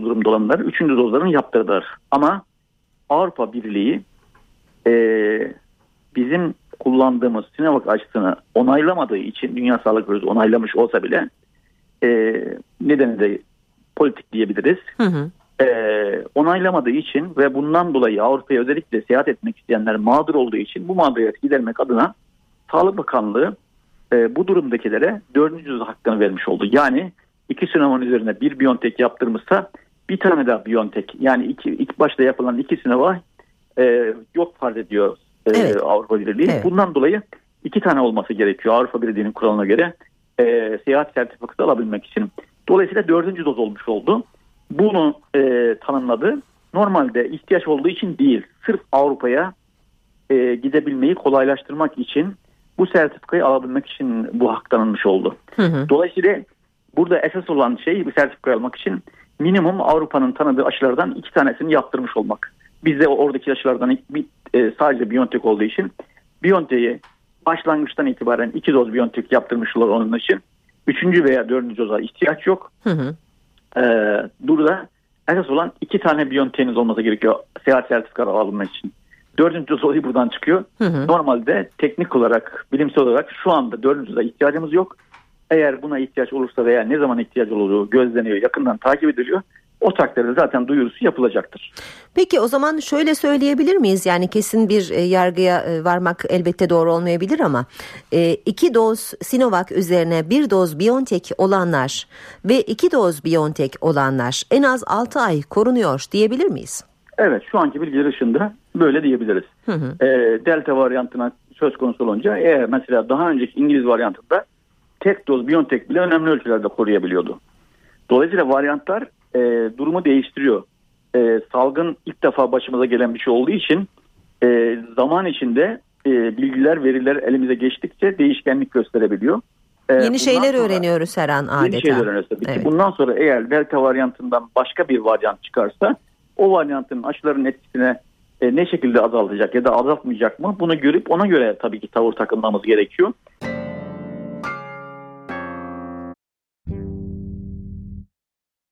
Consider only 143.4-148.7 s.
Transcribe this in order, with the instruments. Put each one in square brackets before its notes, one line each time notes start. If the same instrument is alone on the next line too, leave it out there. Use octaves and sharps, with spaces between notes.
[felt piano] F#1 C5 B6 [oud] D3 F3 G3
[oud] C#3 C#4 [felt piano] D6 F6 C7
[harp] F2 C#5
[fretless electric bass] D#1 E2 G2 G3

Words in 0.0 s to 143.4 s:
durumda olanlar üçüncü dozlarını yaptırdılar. Ama Avrupa Birliği e, bizim kullandığımız Sinovac aşısını onaylamadığı için Dünya Sağlık Örgütü onaylamış olsa bile e, nedeni de politik diyebiliriz. Hı hı e, onaylamadığı için ve bundan dolayı Avrupa'ya özellikle seyahat etmek isteyenler mağdur olduğu için bu mağduriyeti gidermek adına Sağlık Bakanlığı e, bu durumdakilere dördüncü doz hakkını vermiş oldu. Yani iki sınavın üzerine bir Biontech yaptırmışsa bir tane daha Biontech yani iki, ilk başta yapılan iki sınava e, yok farz ediyor e, evet. Avrupa Birliği. Evet. Bundan dolayı iki tane olması gerekiyor Avrupa Birliği'nin kuralına göre e, seyahat sertifikası alabilmek için. Dolayısıyla dördüncü doz olmuş oldu. Bunu e, tanımladı. Normalde ihtiyaç olduğu için değil, sırf Avrupa'ya e, gidebilmeyi kolaylaştırmak için bu sertifikayı alabilmek için bu hak tanınmış oldu. Hı hı. Dolayısıyla burada esas olan şey bir sertifika almak için minimum Avrupa'nın tanıdığı aşılardan iki tanesini yaptırmış olmak. Bizde oradaki aşılardan bir, e, sadece Biontech olduğu için Biontech'i başlangıçtan itibaren iki doz Biontech yaptırmışlar onun için. Üçüncü veya dördüncü doza ihtiyaç yok. Hı hı. Ee, burada esas olan iki tane Biontech'iniz olması gerekiyor seyahat sertifikası alabilmek için. Dördüncü olayı buradan çıkıyor. Hı hı. Normalde teknik olarak, bilimsel olarak şu anda dördüncü doza ihtiyacımız yok. Eğer buna ihtiyaç olursa veya ne zaman ihtiyaç olduğu gözleniyor, yakından takip ediliyor. O takdirde zaten duyurusu yapılacaktır. Peki o zaman şöyle söyleyebilir miyiz? Yani kesin bir e, yargıya e, varmak elbette doğru olmayabilir ama e, iki doz Sinovac üzerine bir doz BioNTech olanlar ve iki doz BioNTech olanlar en az 6 ay korunuyor diyebilir miyiz? Evet şu anki bilgiler ışığında böyle diyebiliriz. Hı hı. E, Delta varyantına söz konusu olunca eğer mesela daha önceki İngiliz varyantında tek doz Biontech bile önemli ölçülerde koruyabiliyordu. Dolayısıyla varyantlar e, durumu değiştiriyor. E, salgın ilk defa başımıza gelen bir şey olduğu için e, zaman içinde e, bilgiler, veriler elimize geçtikçe değişkenlik gösterebiliyor. E, yeni şeyler sonra, öğreniyoruz her an adeta. Yeni şeyler öğreniyoruz tabii evet. Bundan sonra eğer delta varyantından başka bir varyant çıkarsa o varyantın aşıların etkisine e, ne şekilde azaltacak ya da azaltmayacak mı bunu görüp ona göre tabii ki tavır takılmamız gerekiyor.